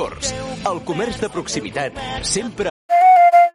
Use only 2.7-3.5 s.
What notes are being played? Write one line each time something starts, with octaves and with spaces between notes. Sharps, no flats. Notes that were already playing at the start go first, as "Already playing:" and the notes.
F5
F#5
F5
F5